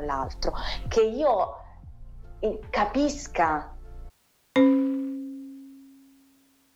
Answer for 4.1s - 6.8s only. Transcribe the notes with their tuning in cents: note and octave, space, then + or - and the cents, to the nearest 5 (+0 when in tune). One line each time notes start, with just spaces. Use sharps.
C#4 -35 C5 -35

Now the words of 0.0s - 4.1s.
l'altro, che io eh, capisca